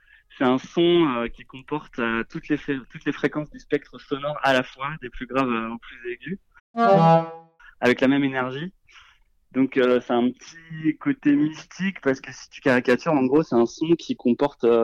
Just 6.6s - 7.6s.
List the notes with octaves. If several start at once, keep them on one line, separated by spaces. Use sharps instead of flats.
A#3
G3
E3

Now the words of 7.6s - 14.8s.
avec la même énergie. Donc c'est un petit côté mystique parce que si tu caricatures, en gros, c'est un son qui comporte